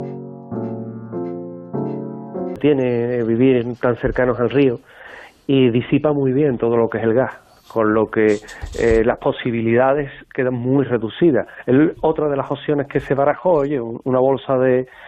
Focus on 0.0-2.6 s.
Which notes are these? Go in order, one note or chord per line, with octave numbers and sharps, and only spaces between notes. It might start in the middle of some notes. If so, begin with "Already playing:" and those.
Already playing: C#3 F#3 A#3
A#2 F#3 A3 C#4
F3 C4 F4 A4
C#3 F#3 A3 D#4
F#3 C4 F4